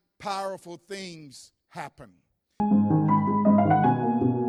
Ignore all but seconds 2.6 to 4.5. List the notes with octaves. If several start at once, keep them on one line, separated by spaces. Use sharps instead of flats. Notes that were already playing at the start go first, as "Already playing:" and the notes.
Already playing: G#3 G#5
G#2
D#3
G#2 B5
G#3
G#2 D#5
F5
D#3
F#5
B2 G#5
A#3
B2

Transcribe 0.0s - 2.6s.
powerful things happen.